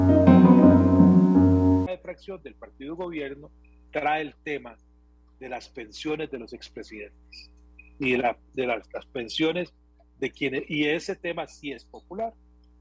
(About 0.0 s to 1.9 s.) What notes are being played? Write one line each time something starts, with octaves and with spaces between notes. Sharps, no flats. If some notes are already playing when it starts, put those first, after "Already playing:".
Already playing: F#2
D#4
F#3 C4
B3
D#4
F#2 C4
F#3
F#2